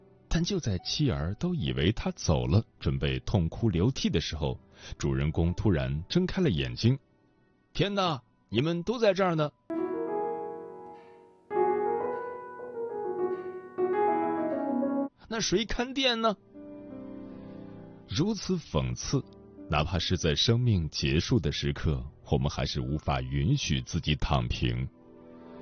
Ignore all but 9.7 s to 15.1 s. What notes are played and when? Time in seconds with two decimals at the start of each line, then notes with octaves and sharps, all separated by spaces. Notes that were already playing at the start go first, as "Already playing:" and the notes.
Already playing: E4
9.78 F#4
9.93 A#4
10.07 G#4
10.22 A#4
11.51 G#4
11.56 F#4
11.70 G#4
11.85 A#4
12.00 B4
12.59 B4
12.74 A#4
12.89 G#4
13.04 F#4
13.19 F#4
13.78 F#4
13.93 G#4
14.08 E4
14.22 E4
14.37 D#4
14.52 C#4
14.67 B3
14.82 C#4